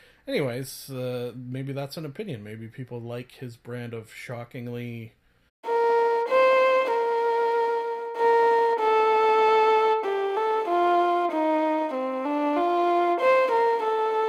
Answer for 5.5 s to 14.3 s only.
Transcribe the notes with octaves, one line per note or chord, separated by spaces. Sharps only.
A#4
C5
A#4
A#4
A4
G4
A4
F4
D#4
C4
D4
F4
C5
A#4
A4